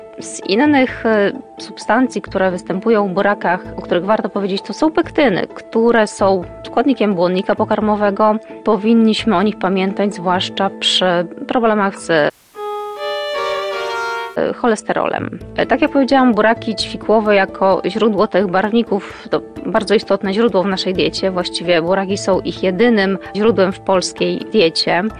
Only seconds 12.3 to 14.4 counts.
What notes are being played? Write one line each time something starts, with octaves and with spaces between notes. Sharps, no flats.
G#4
G#4 D5
G4 A#4 C#5
A#3 F#4 A#4